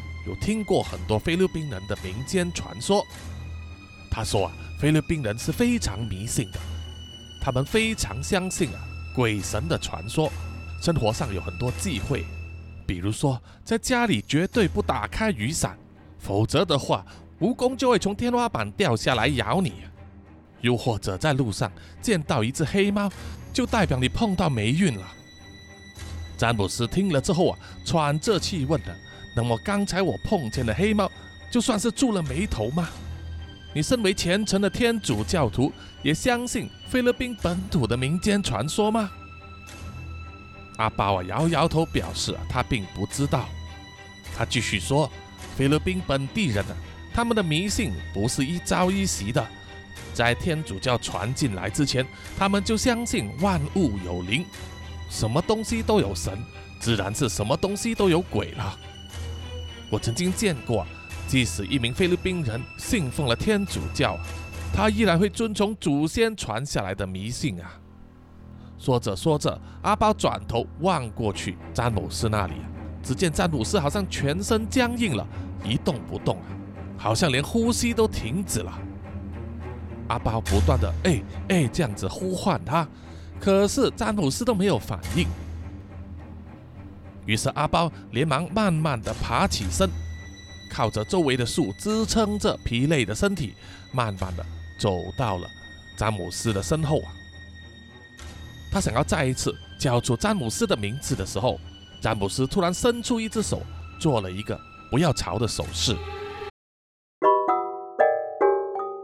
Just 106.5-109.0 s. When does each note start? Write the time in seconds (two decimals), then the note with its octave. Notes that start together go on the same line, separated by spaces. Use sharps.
107.22 F#4 G4 B4 D#5 B5 C#6
107.48 F4 F#5 D#6 E6
107.99 A4 A#4 D5 D#5 F#5 G5
108.41 F#4 G4 A4 A#4 C#5 G#5
108.75 G5 D#6